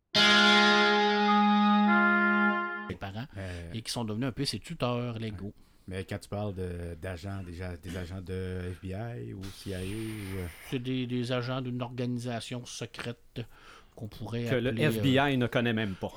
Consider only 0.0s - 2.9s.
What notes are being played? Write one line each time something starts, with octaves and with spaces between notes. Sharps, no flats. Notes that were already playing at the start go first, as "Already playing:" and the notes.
G#3 F4
D#6
F4